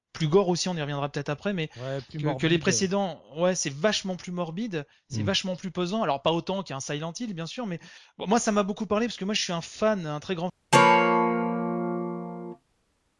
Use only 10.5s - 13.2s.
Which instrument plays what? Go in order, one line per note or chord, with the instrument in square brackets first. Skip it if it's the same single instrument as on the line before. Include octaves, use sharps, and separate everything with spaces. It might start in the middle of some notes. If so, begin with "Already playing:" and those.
[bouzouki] F3 A#3 B4 C#5